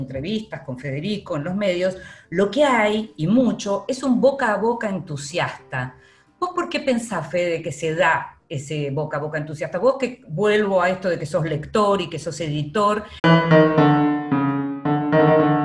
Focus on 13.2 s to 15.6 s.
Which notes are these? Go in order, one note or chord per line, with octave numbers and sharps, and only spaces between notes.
E3
D#3
D3
C#3
D3
D#3
D3
D#3
D3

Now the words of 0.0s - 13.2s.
entrevistas con Federico en los medios, lo que hay, y mucho, es un boca a boca entusiasta. ¿Vos por qué pensás, Fede, que se da ese boca a boca entusiasta. Vos que vuelvo a esto de que sos lector y que sos editor